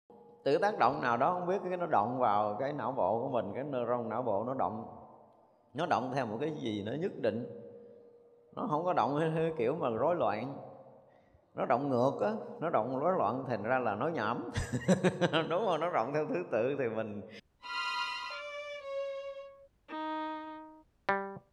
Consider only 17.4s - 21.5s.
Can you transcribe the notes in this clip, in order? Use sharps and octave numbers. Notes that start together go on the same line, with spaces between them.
B5 C6 D#6 F6
D5
C#5
D#4
G3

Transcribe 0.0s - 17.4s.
từ tác động nào đó không biết cái nó động vào cái não bộ của mình cái neuron não bộ nó động. Nó động theo một cái gì nó nhất định. Nó không có động theo kiểu mà rối loạn nó động ngược á nó động rối loạn thành ra là nói nhảm. Đúng không nó động theo thứ tự thì mình